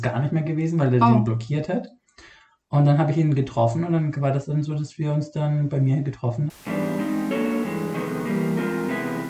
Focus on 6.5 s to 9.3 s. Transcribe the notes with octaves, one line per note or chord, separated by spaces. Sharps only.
G#2 E3 G3 B3 D4
G#3 C4 D#4
A#3 D4 F#4 A4 C#5
G2 E3 G#3
F2 C3 D#3 G#3 B3
E3 G3 A#3
G#3 C4 F4 A#4
C3 E3 G#3 B3 E4